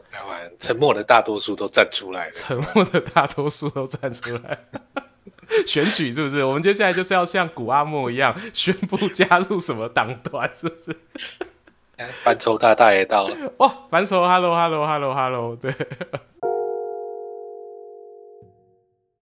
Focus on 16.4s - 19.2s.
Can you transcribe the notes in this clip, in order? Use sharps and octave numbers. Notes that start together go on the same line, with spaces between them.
F#4 G#4 A#4 F5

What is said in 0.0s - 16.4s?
晚安。沉默的大多数都站出来了。沉默的大多数都站出来。选举是不是？我们接下来就是要像古阿莫一样宣布加入什么党团，是不是？烦愁大大也到了哇！烦愁，Hello，Hello，Hello，Hello，对，